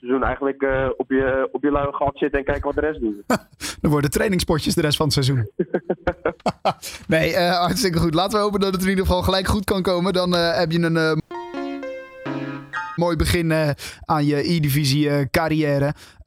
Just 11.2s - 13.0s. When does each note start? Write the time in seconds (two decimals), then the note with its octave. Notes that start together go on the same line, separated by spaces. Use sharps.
11.31 F4 A#5
11.54 C#4 F4
11.83 C5
12.25 C#3 C4 D#4 E4
12.73 A5 D#6 F6 G6 G#6 A#6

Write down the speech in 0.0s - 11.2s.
seizoen eigenlijk uh, op je, op je luie gat zitten en kijken wat de rest doet. Dan worden trainingspotjes de rest van het seizoen. nee, hartstikke goed. Laten we hopen dat het in ieder geval gelijk goed kan komen. Dan heb je een